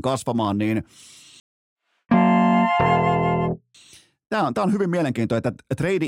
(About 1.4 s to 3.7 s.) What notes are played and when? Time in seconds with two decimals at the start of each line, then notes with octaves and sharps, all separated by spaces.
2.11 F#3 A#3 F5 A5 C6
2.79 E1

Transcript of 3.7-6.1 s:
Tämä on, tämä on hyvin mielenkiintoista, että trade